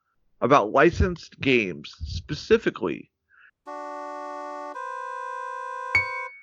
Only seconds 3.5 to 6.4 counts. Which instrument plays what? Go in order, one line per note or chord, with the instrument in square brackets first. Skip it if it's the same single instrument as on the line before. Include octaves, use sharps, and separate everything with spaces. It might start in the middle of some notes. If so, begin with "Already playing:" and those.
[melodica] D4 F#4
B4 C5
[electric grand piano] C#7